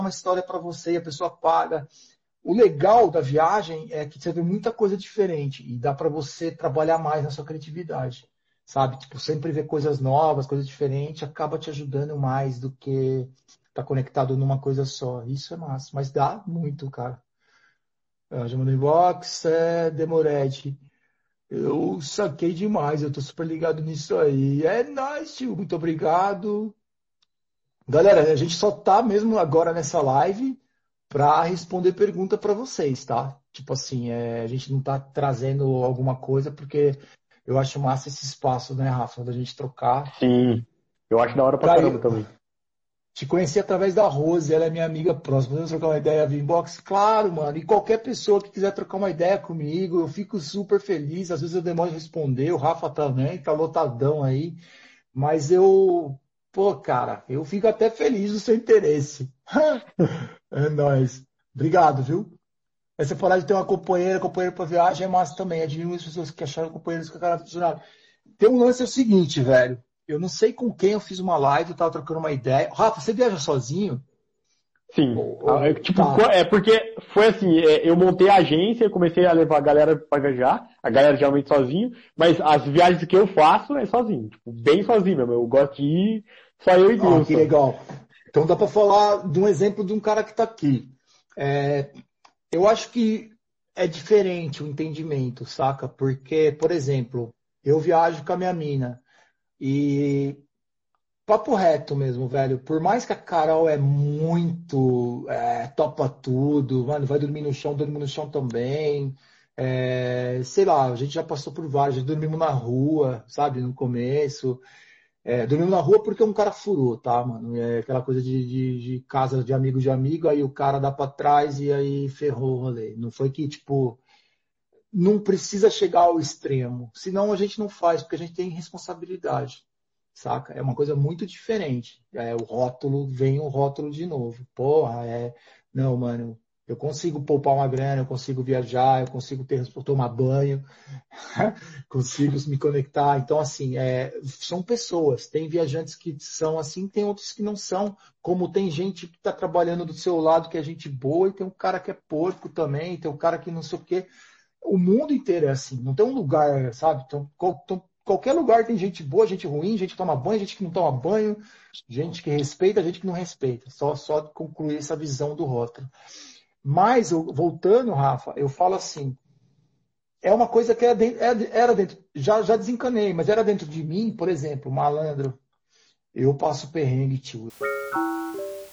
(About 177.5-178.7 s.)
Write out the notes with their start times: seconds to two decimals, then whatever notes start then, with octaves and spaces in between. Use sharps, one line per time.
177.61 G#4 C#5 D#6 F6 A#6 C#7
177.92 E4 G5 A#5 C#6 E6 F#6
178.34 G4 D5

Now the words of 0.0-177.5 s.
uma história para você, e a pessoa paga. O legal da viagem é que você vê muita coisa diferente, e dá para você trabalhar mais na sua criatividade, sabe? Tipo, sempre ver coisas novas, coisas diferentes, acaba te ajudando mais do que tá conectado numa coisa só. Isso é massa, mas dá muito, cara. Eu já mandei inbox, é Demoretti. Eu saquei demais, eu tô super ligado nisso aí. É nice, tio. Muito obrigado. Galera, a gente só tá mesmo agora nessa live para responder pergunta para vocês, tá? Tipo assim, é, a gente não tá trazendo alguma coisa porque eu acho massa esse espaço, né, Rafa, da gente trocar. Sim, eu acho da hora pra, pra caramba eu... também. Te conheci através da Rose, ela é minha amiga próxima. Podemos trocar uma ideia via inbox? Claro, mano. E qualquer pessoa que quiser trocar uma ideia comigo, eu fico super feliz. Às vezes eu demoro de responder, o Rafa também, tá lotadão aí. Mas eu, pô, cara, eu fico até feliz do seu interesse. é nóis. Obrigado, viu? Essa falar de ter uma companheira, companheira para viagem é massa também. Admiro as pessoas que acharam companheiros com a cara funcionário. Tem um lance é o seguinte, velho. Eu não sei com quem eu fiz uma live, eu tava trocando uma ideia. Rafa, você viaja sozinho? Sim. Ah, é, tipo, tá. é porque foi assim, é, eu montei a agência, comecei a levar a galera para viajar, a galera geralmente sozinho, mas as viagens que eu faço é sozinho, tipo, bem sozinho mesmo. Eu gosto de ir só eu e Deus. Ah, que legal. Então dá para falar de um exemplo de um cara que está aqui. É, eu acho que é diferente o entendimento, saca? Porque, por exemplo, eu viajo com a minha mina. E papo reto mesmo, velho. Por mais que a Carol é muito é, topa tudo, mano, vai dormir no chão, dorme no chão também. É, sei lá, a gente já passou por vários, dormimos na rua, sabe, no começo. É, dormimos na rua porque um cara furou, tá, mano? É aquela coisa de, de, de, casa de amigo de amigo, aí o cara dá pra trás e aí ferrou o rolê. Não foi que, tipo, não precisa chegar ao extremo. Senão a gente não faz, porque a gente tem responsabilidade. Saca? É uma coisa muito diferente. É, o rótulo, vem o rótulo de novo. Porra, é. Não, mano, eu consigo poupar uma grana, eu consigo viajar, eu consigo ter, tomar banho, consigo me conectar. Então, assim, é, são pessoas. Tem viajantes que são assim, tem outros que não são. Como tem gente que está trabalhando do seu lado que é gente boa, e tem um cara que é porco também, tem um cara que não sei o quê o mundo inteiro é assim, não tem um lugar, sabe? Então, qualquer lugar tem gente boa, gente ruim, gente que toma banho, gente que não toma banho, gente que respeita, gente que não respeita. Só, só concluir essa visão do rótulo. Mas, voltando, Rafa, eu falo assim, é uma coisa que era dentro, era dentro já, já desencanei, mas era dentro de mim, por exemplo, malandro, eu passo perrengue, tio.